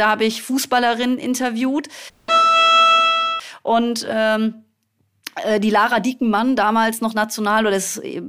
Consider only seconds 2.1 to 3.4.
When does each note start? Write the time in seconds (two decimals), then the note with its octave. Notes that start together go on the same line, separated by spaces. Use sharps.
2.29 E5